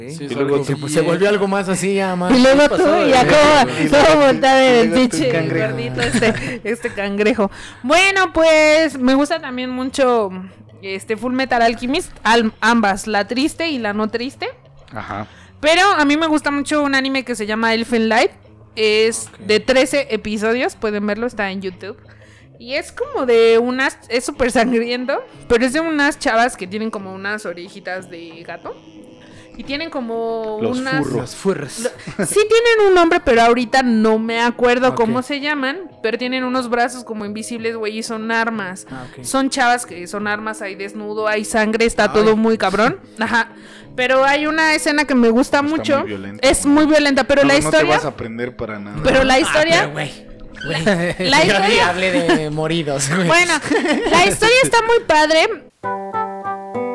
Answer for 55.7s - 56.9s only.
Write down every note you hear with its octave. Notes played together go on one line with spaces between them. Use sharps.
G3 B4
G3 A4
G3 G4
B3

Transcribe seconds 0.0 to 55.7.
Sí, Y luego se- Pues volvió algo más así, ya más. Y luego tú, Y luego tu pinche gordito este, este cangrejo. Bueno, pues me gusta también mucho este Full Metal Alchemist, al- ambas, la triste y la no triste. Ajá. Pero a mí me gusta mucho un anime que se llama Elfen Light. Es de 13 episodios, pueden verlo, está en YouTube. Y es como de unas, es súper sangriento, pero es de unas chavas que tienen como unas orejitas de gato. Y tienen como Los unas... furros. Los furros. Sí tienen un nombre, pero ahorita no me acuerdo cómo se llaman. Pero tienen unos brazos como invisibles, güey, y son armas. Ah. Son chavas que son armas, hay desnudo, hay sangre, está Ay. todo muy cabrón. Ajá. Pero hay una escena que me gusta Está mucho. muy violenta. es muy violenta, pero No, la no historia... te vas a aprender para nada. Pero la historia... Ah, güey. la historia- hablé de moridos, güey. Bueno, la historia está muy padre.